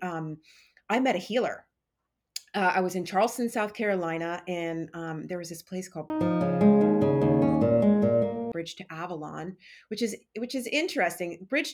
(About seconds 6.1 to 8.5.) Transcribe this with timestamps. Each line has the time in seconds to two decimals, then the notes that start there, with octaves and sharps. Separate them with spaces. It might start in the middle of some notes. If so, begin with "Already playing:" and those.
Already playing: D#4
6.21 F3
6.41 C#3
6.61 G#3
6.81 D#2
7.02 C#3
7.21 D#2
7.42 C#4
7.61 A#2
7.82 G#3
8.02 A#2
8.22 A#3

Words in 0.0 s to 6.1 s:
um, I met a healer. Uh, I was in Charleston, South Carolina, and um, there was this place called